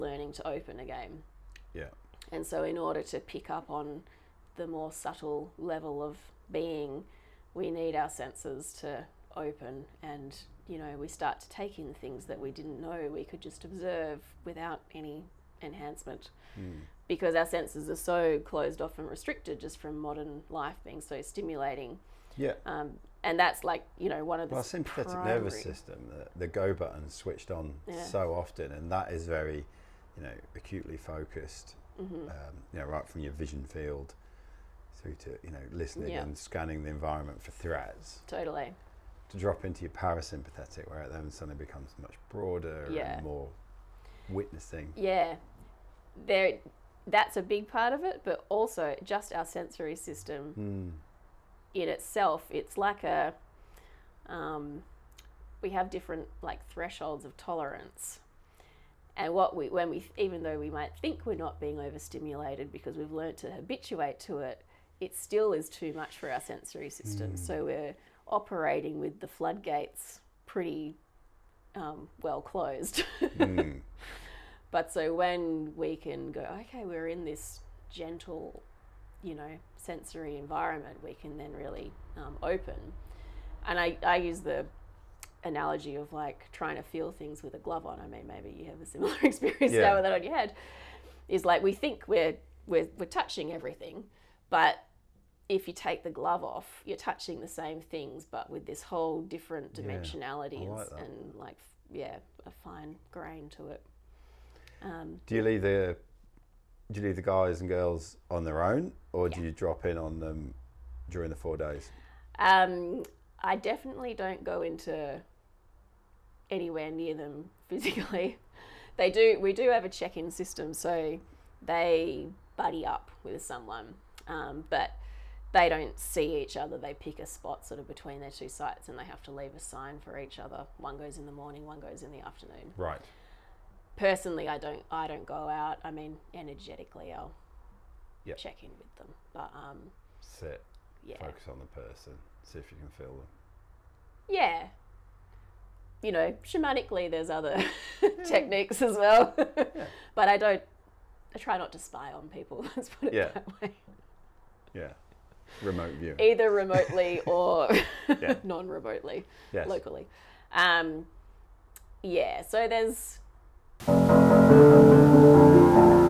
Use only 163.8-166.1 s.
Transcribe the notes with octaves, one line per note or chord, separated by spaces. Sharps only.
F1
F1
F1
D3
F1
D3
D3
F2
F3
A#1